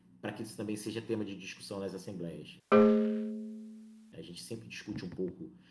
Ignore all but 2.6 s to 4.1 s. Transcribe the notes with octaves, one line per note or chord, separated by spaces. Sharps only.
A3 G#4 C5